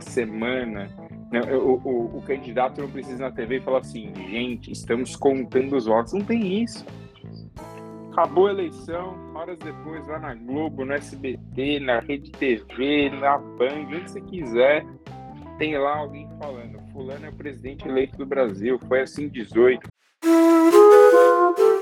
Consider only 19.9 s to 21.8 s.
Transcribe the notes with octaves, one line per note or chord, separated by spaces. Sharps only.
E4
F4 G#4
B4
F4
G4 A4